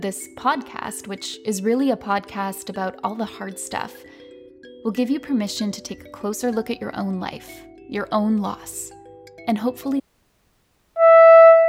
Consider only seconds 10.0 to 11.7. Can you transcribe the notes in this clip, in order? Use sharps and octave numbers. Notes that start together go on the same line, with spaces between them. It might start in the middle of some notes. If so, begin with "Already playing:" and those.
E5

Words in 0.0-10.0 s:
this podcast, which is really a podcast about all the hard stuff, will give you permission to take a closer look at your own life, your own loss, and hopefully